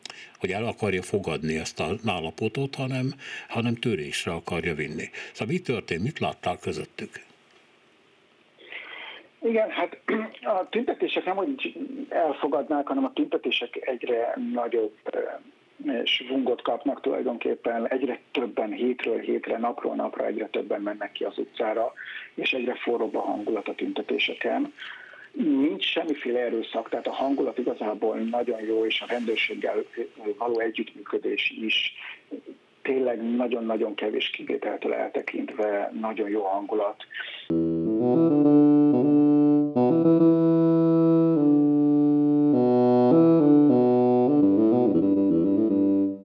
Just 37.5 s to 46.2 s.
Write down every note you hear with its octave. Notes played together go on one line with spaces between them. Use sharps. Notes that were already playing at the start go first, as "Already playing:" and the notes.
Already playing: E2
A2
B2
E3
D3
D3
B2
D3
B2
E3
E3
E3
D3
B2
E3
D3
B2
D3
G2
A2
B2
G2
E2
G2
G2
E2
G2
A2
G2